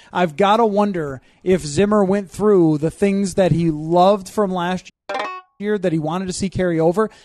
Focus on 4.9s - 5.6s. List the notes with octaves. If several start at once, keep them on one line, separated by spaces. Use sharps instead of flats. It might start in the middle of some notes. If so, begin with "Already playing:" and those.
G3
C4
G#3
F#4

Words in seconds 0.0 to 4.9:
I've got to wonder if Zimmer went through the things that he loved from last